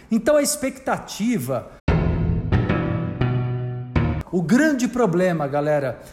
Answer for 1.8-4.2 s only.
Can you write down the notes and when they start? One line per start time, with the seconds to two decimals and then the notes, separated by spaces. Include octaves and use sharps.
1.88 D#1 G#1 E2
2.52 A#1 G2 B2
2.69 G2 B2 E3
3.21 B2
3.95 D#2 A#2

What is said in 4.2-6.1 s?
o grande problema, galera,